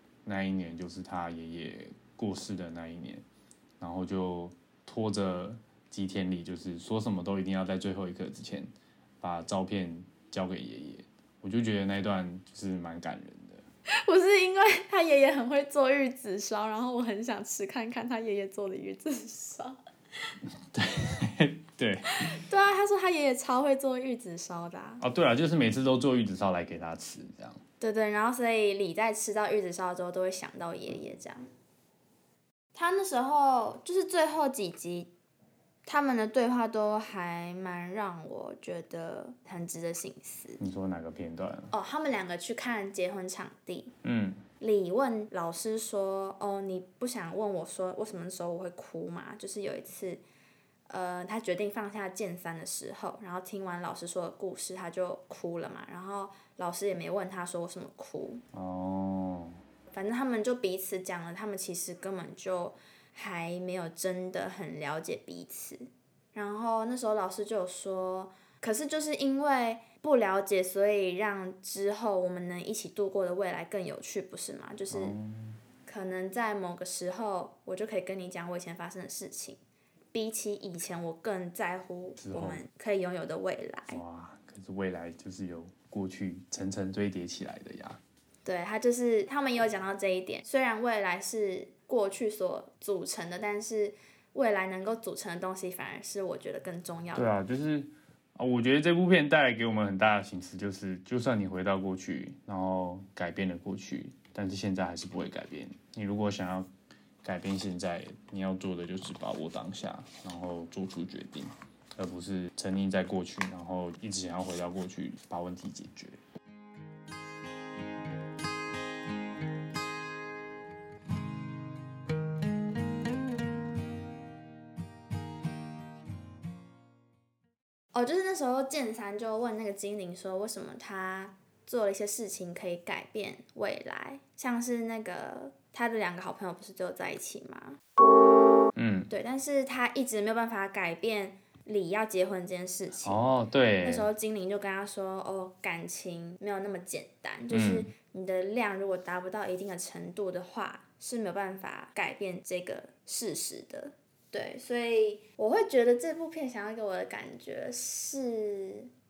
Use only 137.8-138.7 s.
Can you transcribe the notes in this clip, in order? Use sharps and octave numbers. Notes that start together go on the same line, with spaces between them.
A3 C#4 G4 A#4 C#6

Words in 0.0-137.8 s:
那一年就是他爷爷过世的那一年，然后就拖着吉田里，就是说什么都一定要在最后一刻之前把照片交给爷爷。我就觉得那一段就是蛮感人的。不是因为他爷爷很会做玉子烧，然后我很想吃看看他爷爷做的玉子烧。对对对啊，他说他爷爷超会做玉子烧的、啊。哦，对啊，就是每次都做玉子烧来给他吃，这样。对对，然后所以李在吃到玉子烧之后，都会想到爷爷这样。他那时候就是最后几集，他们的对话都还蛮让我觉得很值得醒思。你说哪个片段？哦，他们两个去看结婚场地，嗯，李问老师说：“哦，你不想问我说为什么时候我会哭吗？”就是有一次，呃，他决定放下剑三的时候，然后听完老师说的故事，他就哭了嘛。然后老师也没问他说为什么哭，哦，反正他们就彼此讲了，他们其实根本就还没有真的很了解彼此。然后那时候老师就有说，可是就是因为不了解，所以让之后我们能一起度过的未来更有趣，不是吗？就是可能在某个时候，我就可以跟你讲我以前发生的事情，比起以前，我更在乎我们可以拥有的未来。哇，可是未来就是由过去层层堆叠起来的呀。对他就是他们也有讲到这一点，虽然未来是过去所组成的，但是未来能够组成的东西，反而是我觉得更重要的。对啊，就是啊，我觉得这部片带来给我们很大的形式，就是就算你回到过去，然后改变了过去，但是现在还是不会改变。你如果想要改变现在，你要做的就是把握当下，然后做出决定，而不是沉溺在过去，然后一直想要回到过去把问题解决。就是那时候剑三就问那个精灵说，为什么他做了一些事情可以改变未来，像是那个他的两个好朋友不是最后在一起吗？